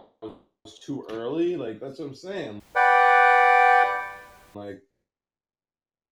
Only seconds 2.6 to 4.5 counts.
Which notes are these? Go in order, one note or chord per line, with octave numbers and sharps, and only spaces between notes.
B4 D5 F#5 G5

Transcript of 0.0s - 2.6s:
was too early. Like that's what I'm saying.